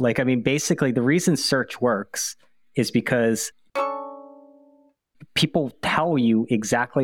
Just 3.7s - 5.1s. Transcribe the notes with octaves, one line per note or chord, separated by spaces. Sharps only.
C#4 D4 A4 C#6